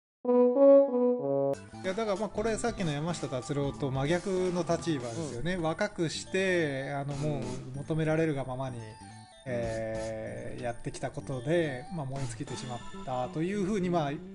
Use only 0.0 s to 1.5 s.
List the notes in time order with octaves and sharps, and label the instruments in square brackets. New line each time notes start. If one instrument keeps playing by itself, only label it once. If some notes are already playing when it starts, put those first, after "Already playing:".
[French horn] B3
C#4
B3
C#3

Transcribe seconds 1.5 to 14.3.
いやだからまあこれさっきの山下達郎と真逆の立場ですよね、若くしてあのもう求められるがままに、えーやってきたことで、まあ、燃え尽きてしまったというふうに、まあ、あ